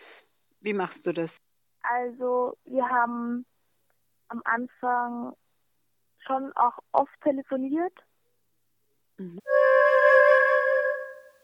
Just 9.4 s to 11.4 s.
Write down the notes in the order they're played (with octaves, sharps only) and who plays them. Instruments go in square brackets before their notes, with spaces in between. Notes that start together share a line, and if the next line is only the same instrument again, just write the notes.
[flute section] C5 D5 C#6 G#6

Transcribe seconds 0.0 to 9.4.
Wie machst du das? Also wir haben am Anfang schon auch oft telefoniert Mhm.